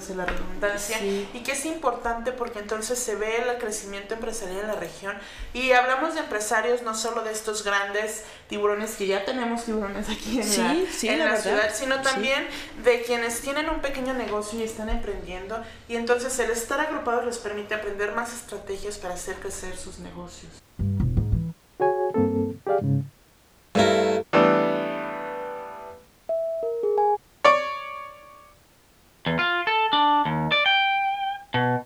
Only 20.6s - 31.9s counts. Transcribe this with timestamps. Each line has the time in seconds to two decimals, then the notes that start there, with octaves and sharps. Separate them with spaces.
20.79 G2
21.00 E1
21.17 G#2
21.32 E3
21.80 F#4 G#4 C#5 G#5
22.14 G2 A#3 C4 A4
22.67 G4 G#4 D5 F5
22.81 G#2 C#3
23.75 G2 A3 A#3 E4 A#4
24.33 E3 G3 A3 B3 D4
26.29 E5
26.63 A#4
26.83 G#4
26.98 G#5
27.45 C#5 D5
29.26 E2
29.39 F4
29.67 A4
29.93 D4
30.25 D#2
30.52 D5
30.66 G5
31.54 B2